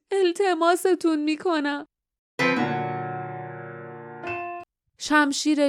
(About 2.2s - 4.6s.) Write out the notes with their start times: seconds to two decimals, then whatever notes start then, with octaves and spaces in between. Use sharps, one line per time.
2.39 F3 C4 B4
2.56 A#2 D3 F#3 F#4
4.23 F4 E7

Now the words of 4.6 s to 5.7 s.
شمشیر